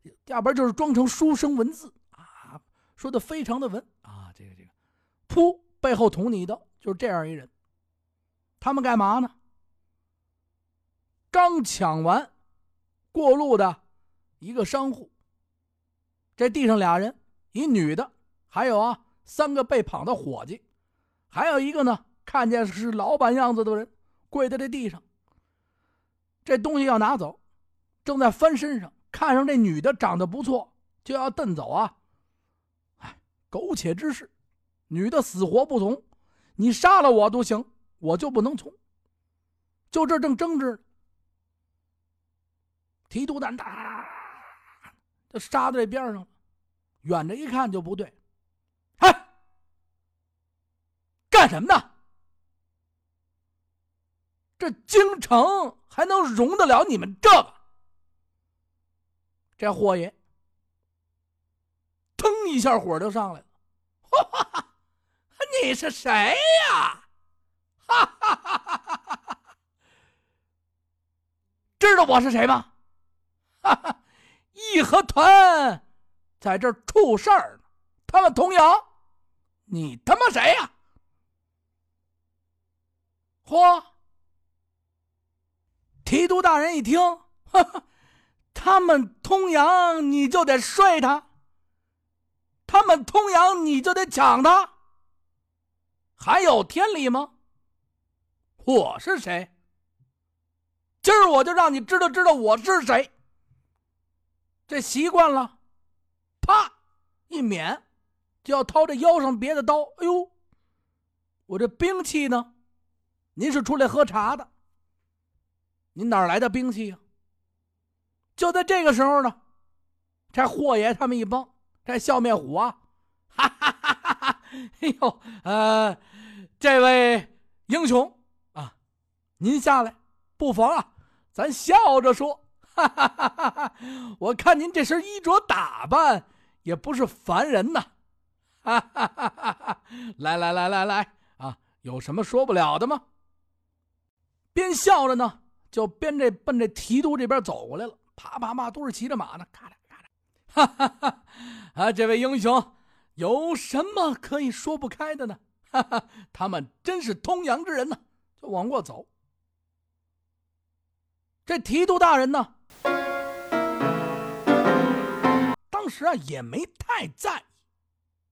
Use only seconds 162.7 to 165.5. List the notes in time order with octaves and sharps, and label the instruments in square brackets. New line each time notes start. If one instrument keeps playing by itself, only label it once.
[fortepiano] C#4 F4 C#5
A#3 E4
C#3 E3 A3
G3 B3 D4 A4 F5
E3 F3 G3 G#3 B3 C4
F2 B2 C4 A4 C6